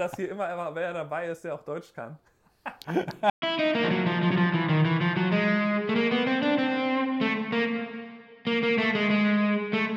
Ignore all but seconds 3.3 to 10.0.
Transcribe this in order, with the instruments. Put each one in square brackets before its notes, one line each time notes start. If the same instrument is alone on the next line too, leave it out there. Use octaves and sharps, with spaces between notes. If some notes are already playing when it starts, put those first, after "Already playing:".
[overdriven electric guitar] E4
D#4
A#3
F3
F#3
F3
F3
F#3
F3
E3
D#3
E3
F3
F#3
G#3
A3
A#3
B3
C4
D4
C4
A3
A#3
A#3
A#3
A3
G#3
G#3
A3